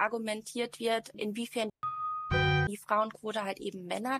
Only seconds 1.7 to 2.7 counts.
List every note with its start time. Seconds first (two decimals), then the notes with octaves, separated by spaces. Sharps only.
1.83 D#6
2.31 F#2 D3 F#4 B4 G5